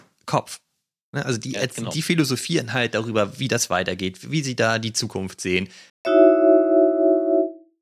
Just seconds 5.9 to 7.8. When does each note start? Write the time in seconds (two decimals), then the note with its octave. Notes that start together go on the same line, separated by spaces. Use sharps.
6.05 D#4 E4 F#4 C#5 E5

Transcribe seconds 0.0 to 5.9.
Kopf. Ne, also die, ja, genau. die philosophieren halt darüber, wie das weitergeht, wie sie da die Zukunft sehen,